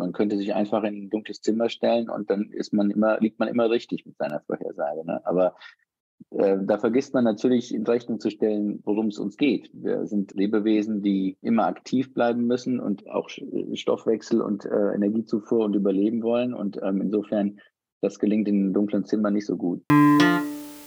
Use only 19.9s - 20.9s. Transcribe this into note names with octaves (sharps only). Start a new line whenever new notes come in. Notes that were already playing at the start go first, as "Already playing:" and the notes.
Already playing: D3
F3